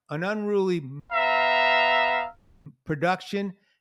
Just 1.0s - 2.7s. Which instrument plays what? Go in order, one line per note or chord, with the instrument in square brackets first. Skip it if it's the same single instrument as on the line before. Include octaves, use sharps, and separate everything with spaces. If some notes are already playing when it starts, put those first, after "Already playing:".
[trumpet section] B3 E5 F5 A#5